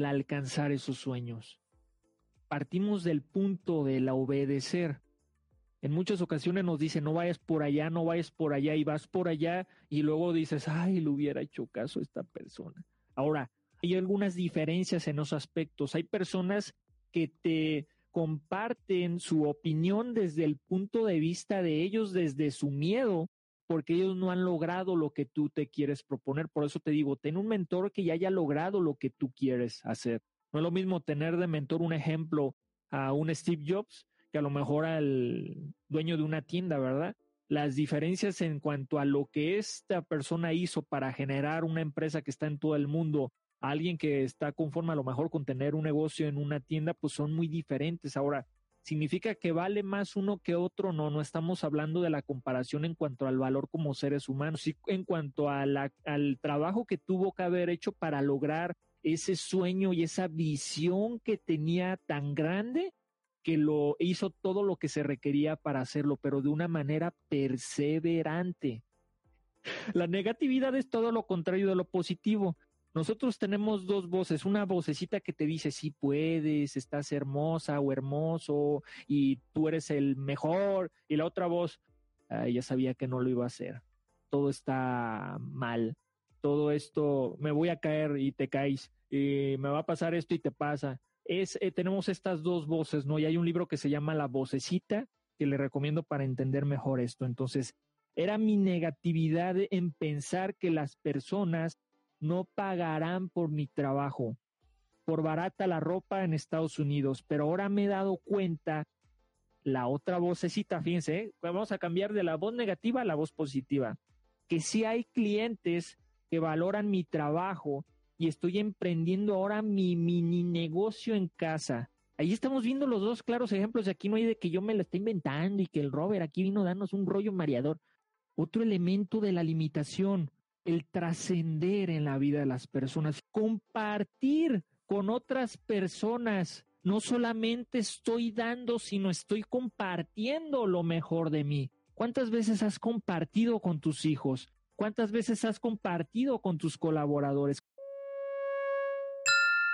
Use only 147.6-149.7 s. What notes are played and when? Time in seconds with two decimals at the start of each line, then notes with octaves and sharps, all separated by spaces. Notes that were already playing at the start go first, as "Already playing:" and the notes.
147.80 C#5
149.26 F6 A6 E7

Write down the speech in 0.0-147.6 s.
alcanzar esos sueños. Partimos del punto del obedecer en muchas ocasiones nos dice, no vayas por allá, no vayas por allá y vas por allá y luego dices, ay, le hubiera hecho caso a esta persona. Ahora, hay algunas diferencias en esos aspectos. Hay personas que te comparten su opinión desde el punto de vista de ellos, desde su miedo, porque ellos no han logrado lo que tú te quieres proponer. Por eso te digo, ten un mentor que ya haya logrado lo que tú quieres hacer. No es lo mismo tener de mentor un ejemplo a un Steve Jobs que a lo mejor al dueño de una tienda, ¿verdad? las diferencias en cuanto a lo que esta persona hizo para generar una empresa que está en todo el mundo, alguien que está conforme a lo mejor con tener un negocio en una tienda, pues son muy diferentes. Ahora, ¿significa que vale más uno que otro? No, no estamos hablando de la comparación en cuanto al valor como seres humanos, sí en cuanto al trabajo que tuvo que haber hecho para lograr ese sueño y esa visión que tenía tan grande que lo hizo todo lo que se requería para hacerlo, pero de una manera perseverante. La negatividad es todo lo contrario de lo positivo. Nosotros tenemos dos voces, una vocecita que te dice sí puedes, estás hermosa o hermoso y tú eres el mejor y la otra voz, ya sabía que no lo iba a hacer, todo está mal, todo esto, me voy a caer y te caes, y me va a pasar esto y te pasa, es, eh, tenemos estas dos voces, ¿no? Y hay un libro que se llama La vocecita, que le recomiendo para entender mejor esto. Entonces, era mi negatividad en pensar que las personas no pagarán por mi trabajo, por barata la ropa en Estados Unidos, pero ahora me he dado cuenta la otra vocecita, fíjense, ¿eh? vamos a cambiar de la voz negativa a la voz positiva, que si hay clientes que valoran mi trabajo y estoy emprendiendo ahora mi mini negocio en casa. Ahí estamos viendo los dos claros ejemplos. Aquí no hay de que yo me lo esté inventando y que el Robert aquí vino a darnos un rollo mareador. Otro elemento de la limitación, el trascender en la vida de las personas, compartir con otras personas. No solamente estoy dando, sino estoy compartiendo lo mejor de mí. ¿Cuántas veces has compartido con tus hijos? ¿Cuántas veces has compartido con tus colaboradores?